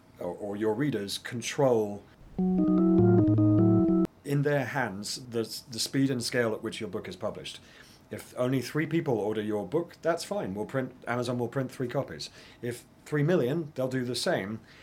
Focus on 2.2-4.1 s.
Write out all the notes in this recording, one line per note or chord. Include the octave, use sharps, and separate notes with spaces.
F#3
D#4
F#3
E4
A2 F4
D#4
A2
D#4
F#3 E4
F#3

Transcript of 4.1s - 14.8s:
in their hands the, the speed and scale at which your book is published. If only three people order your book, that's fine. We'll print Amazon will print three copies. If three million, they'll do the same.